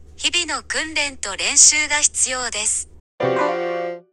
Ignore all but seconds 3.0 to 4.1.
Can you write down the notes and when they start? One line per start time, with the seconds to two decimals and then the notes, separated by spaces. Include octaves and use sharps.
3.20 C3 F3 B3 F#4 G4 D5
3.36 D4 B4 C5
3.49 F4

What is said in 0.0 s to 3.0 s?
日々の訓練と練習が必要です。